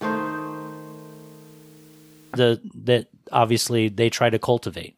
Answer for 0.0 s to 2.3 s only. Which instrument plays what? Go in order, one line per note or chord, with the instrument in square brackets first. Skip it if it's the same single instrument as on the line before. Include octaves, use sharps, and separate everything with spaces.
[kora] D#3 A3 D#4 C5